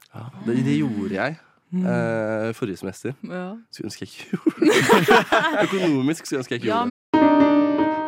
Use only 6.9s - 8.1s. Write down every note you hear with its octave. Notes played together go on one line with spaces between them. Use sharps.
D#4
D4
D4
D#4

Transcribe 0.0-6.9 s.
Ja, det, det gjorde jeg eh, forrige semester. Ja, Skulle ønske jeg ikke gjorde det. Økonomisk skulle ønske jeg ikke ja gjorde det.